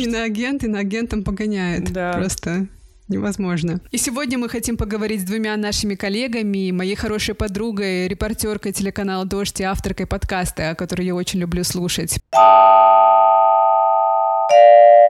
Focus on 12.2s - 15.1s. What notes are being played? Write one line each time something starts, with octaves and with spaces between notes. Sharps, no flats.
E5 G5 A5 D#6
D5 F5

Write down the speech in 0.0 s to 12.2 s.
И на агент, и на агентом погоняет. Да. Просто невозможно. И сегодня мы хотим поговорить с двумя нашими коллегами, моей хорошей подругой, репортеркой телеканала «Дождь» и авторкой подкаста, который я очень люблю слушать.